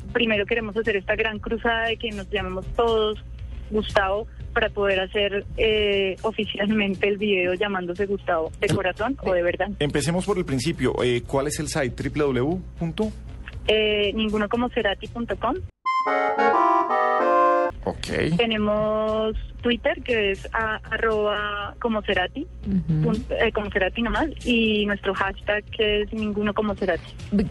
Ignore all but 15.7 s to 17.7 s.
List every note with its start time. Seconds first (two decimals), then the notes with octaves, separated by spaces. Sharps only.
15.86 C6
16.06 C#4 G#4 A4 D#5 F#5
16.38 A3 C#4 A#4 F#5 G#5 A#5
16.52 E4 F4 G4
16.89 B3 G4 A4 D#5
17.19 D4 F4 C5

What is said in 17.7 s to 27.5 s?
Ok. Tenemos Twitter que es a- arroba como Cerati, pun- eh, como Cerati nomás, y nuestro hashtag que es ninguno como Cerati.